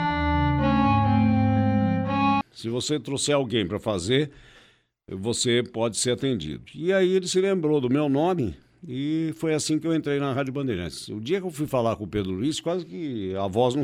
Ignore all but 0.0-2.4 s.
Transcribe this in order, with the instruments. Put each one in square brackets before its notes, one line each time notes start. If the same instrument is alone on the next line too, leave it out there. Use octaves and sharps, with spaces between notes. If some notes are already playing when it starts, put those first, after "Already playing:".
Already playing: [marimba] E3 [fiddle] D4
[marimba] D#2
C#3
[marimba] A3 [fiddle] C#4
[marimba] G#2
[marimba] A3 [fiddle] C4
[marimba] G#2
G#3
F3
[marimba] G#3 [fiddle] C#4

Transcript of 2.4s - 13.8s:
Se você trouxer alguém para fazer, você pode ser atendido. E aí ele se lembrou do meu nome e foi assim que eu entrei na Rádio Bandeirantes. O dia que eu fui falar com o Pedro Luiz, quase que a voz não